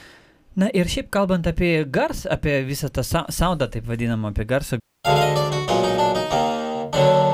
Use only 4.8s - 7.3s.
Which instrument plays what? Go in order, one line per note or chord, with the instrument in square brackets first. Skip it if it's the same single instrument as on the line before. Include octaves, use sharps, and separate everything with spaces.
[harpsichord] D2 D3 G#3 F5
F5
D#5
D5
F#4
B1 A#2 G#3 F4
D#4
D4
D#4
D#2 D#3 A#3
D#2 D3 F#3 D4